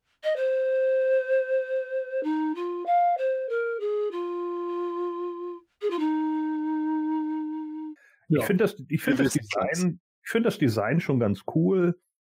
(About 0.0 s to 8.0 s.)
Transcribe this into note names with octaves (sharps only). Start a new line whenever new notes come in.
D#5
C5
D#4
F4
F5
C5
A#4
G#4
F4
G#4
F4
D#4